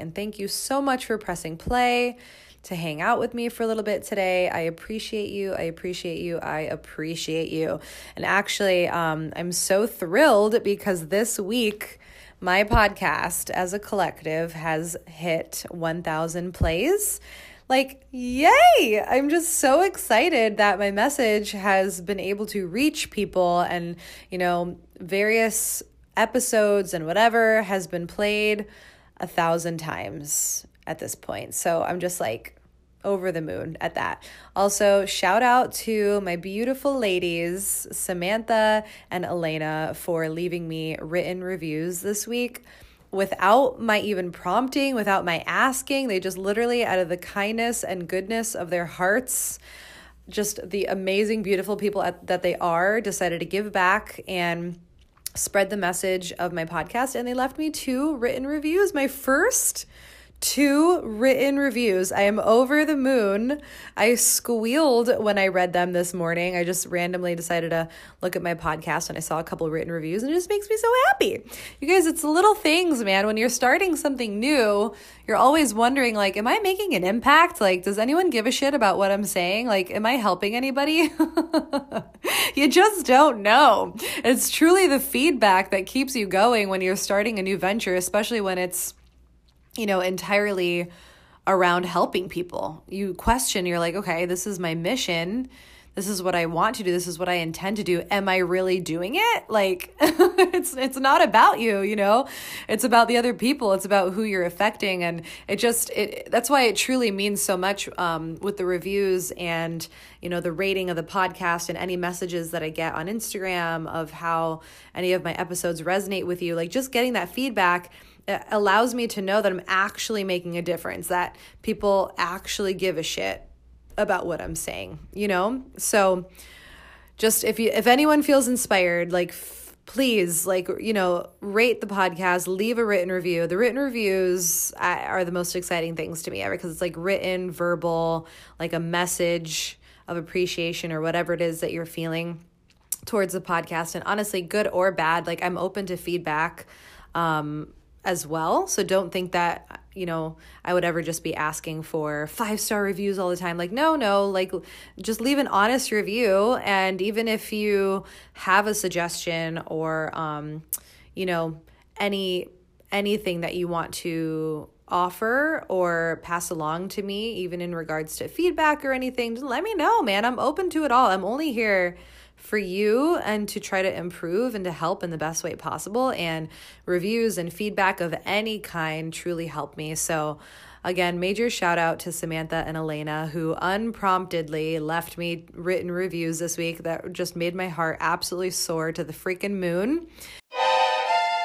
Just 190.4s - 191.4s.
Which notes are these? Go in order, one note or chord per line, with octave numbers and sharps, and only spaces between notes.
B4 C5 D#5 F#5 G5 A5
F5 A5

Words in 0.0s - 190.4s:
And thank you so much for pressing play to hang out with me for a little bit today. I appreciate you. I appreciate you. I appreciate you. And actually, um, I'm so thrilled because this week, my podcast as a collective has hit 1,000 plays like, yay! I'm just so excited that my message has been able to reach people and, you know, various episodes and whatever has been played a thousand times at this point. So I'm just like, over the moon at that. Also, shout out to my beautiful ladies, Samantha and Elena, for leaving me written reviews this week without my even prompting, without my asking. They just literally, out of the kindness and goodness of their hearts, just the amazing, beautiful people at, that they are, decided to give back and spread the message of my podcast. And they left me two written reviews. My first two written reviews. I am over the moon. I squealed when I read them this morning. I just randomly decided to look at my podcast and I saw a couple written reviews and it just makes me so happy. You guys, it's little things, man. When you're starting something new, you're always wondering like, am I making an impact? Like, does anyone give a shit about what I'm saying? Like, am I helping anybody? you just don't know. It's truly the feedback that keeps you going when you're starting a new venture, especially when it's you know, entirely around helping people. You question, you're like, okay, this is my mission. This is what I want to do. This is what I intend to do. Am I really doing it? Like it's it's not about you, you know. It's about the other people. It's about who you're affecting and it just it that's why it truly means so much um, with the reviews and, you know, the rating of the podcast and any messages that I get on Instagram of how any of my episodes resonate with you. Like just getting that feedback allows me to know that I'm actually making a difference, that people actually give a shit about what I'm saying, you know? So just if you if anyone feels inspired, like f- please like you know, rate the podcast, leave a written review. The written reviews are the most exciting things to me ever because it's like written, verbal, like a message of appreciation or whatever it is that you're feeling towards the podcast and honestly good or bad like i'm open to feedback um as well. So don't think that, you know, I would ever just be asking for five star reviews all the time. Like, no, no, like just leave an honest review. And even if you have a suggestion or, um, you know, any anything that you want to offer or pass along to me, even in regards to feedback or anything, let me know, man. I'm open to it all. I'm only here for you and to try to improve and to help in the best way possible. And reviews and feedback of any kind truly help me. So, again, major shout out to Samantha and Elena who unpromptedly left me written reviews this week that just made my heart absolutely soar to the freaking moon.